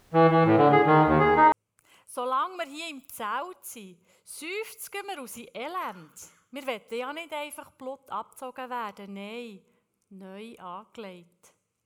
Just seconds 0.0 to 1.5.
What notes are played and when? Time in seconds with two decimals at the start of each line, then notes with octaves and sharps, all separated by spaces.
0.14 E3
0.30 E3
0.45 A2
0.58 D3
0.72 G#4
0.86 D#3
1.06 D#2
1.20 G#4
1.37 D#4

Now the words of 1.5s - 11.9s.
Solange wir hier im Zelt sind, seufzen wir aus Elend. Wir wollen ja nicht einfach Blut abgezogen werden, nein, neu angelegt.